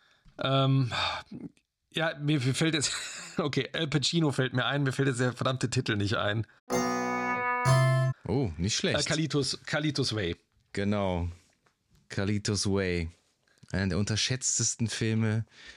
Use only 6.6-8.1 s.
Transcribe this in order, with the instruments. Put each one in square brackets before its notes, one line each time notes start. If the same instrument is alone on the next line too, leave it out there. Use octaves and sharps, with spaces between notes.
[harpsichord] B1 F5 A#5 [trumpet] B3
[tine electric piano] C3 [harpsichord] E4 F4 C6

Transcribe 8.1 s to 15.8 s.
Oh, nicht Äh, schlecht. Kalitos, Kalitos Way. Genau. Carlitos Way. Einer der unterschätztesten Filme,